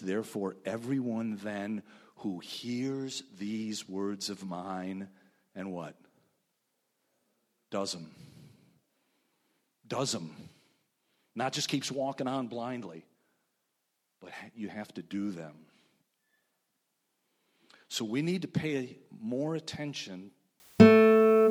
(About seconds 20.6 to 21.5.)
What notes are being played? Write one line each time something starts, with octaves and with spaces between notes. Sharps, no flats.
A3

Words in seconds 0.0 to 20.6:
Therefore, everyone then who hears these words of mine and what? Does them. Does them. Not just keeps walking on blindly, but you have to do them. So we need to pay more attention.